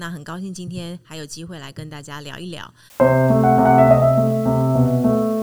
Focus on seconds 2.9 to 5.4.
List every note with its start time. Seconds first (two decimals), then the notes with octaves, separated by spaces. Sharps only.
3.00 C3 C5
3.30 A3
3.44 F#5
3.58 C3
3.65 F#5
3.78 E5
3.88 C3 D#5
4.02 E5
4.17 A3
4.46 C3
4.75 B2
5.04 A3